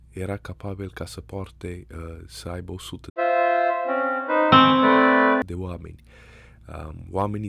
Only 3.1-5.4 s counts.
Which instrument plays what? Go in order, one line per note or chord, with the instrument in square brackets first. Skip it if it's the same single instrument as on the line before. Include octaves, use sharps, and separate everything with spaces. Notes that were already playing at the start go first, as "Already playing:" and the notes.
[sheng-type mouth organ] F4 C5 E5
C4 C#4
D#4 B4 C5
[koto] C4 [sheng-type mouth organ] G#5 C#6 D6
[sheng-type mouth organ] A3 B4 D5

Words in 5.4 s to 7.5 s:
de oameni. Uh, oamenii